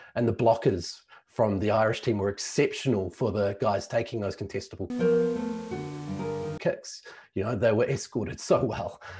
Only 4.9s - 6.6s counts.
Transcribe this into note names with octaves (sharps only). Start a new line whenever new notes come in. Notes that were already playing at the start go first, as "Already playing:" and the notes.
Already playing: B3
F3 A#4 C5
A3
D3 F#4
G2
G#4 A#4
D#3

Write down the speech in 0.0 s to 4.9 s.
And the blockers from the Irish team were exceptional for the guys taking those contestable